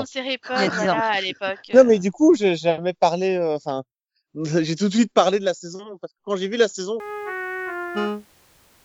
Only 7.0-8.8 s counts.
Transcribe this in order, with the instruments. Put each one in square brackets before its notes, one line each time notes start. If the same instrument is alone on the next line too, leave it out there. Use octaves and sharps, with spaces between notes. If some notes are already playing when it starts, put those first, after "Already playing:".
Already playing: [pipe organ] G#4
F#4
F4
[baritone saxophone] G#3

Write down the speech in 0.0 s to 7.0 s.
le Seripod, Il y a 10 ans. voilà, à l'époque. Non, mais du coup, j'ai jamais parlé, euh, enfin, j'ai tout de suite parlé de la saison parce que quand j'ai vu la saison,